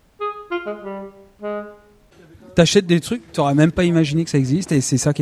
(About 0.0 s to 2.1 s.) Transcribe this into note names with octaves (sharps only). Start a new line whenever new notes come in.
G#4
F4
G#3
G3
G#3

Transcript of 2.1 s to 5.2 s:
t'achètes des trucs, tu n'aurais même pas imaginé que ça existe et c'est ça qui